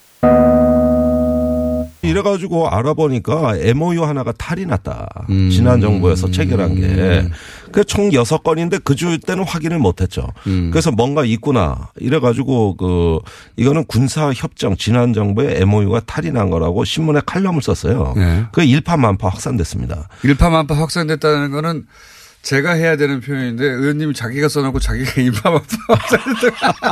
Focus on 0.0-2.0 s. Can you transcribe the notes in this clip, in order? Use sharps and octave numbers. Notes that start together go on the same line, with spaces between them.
D#2 B3 D#5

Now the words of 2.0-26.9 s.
이래가지고 알아보니까 MOU 하나가 탈이 났다. 음. 지난 정부에서 체결한 게. 그총 여섯 건인데 그 주 때는 확인을 못 했죠. 음. 그래서 뭔가 있구나. 이래가지고 그, 이거는 군사협정 지난 정부의 MOU가 탈이 난 거라고 신문에 칼럼을 썼어요. 네. 그 일파만파 확산됐습니다. 일파만파 확산됐다는 거는 제가 해야 되는 표현인데 의원님이 자기가 써놓고 자기가 일파만파.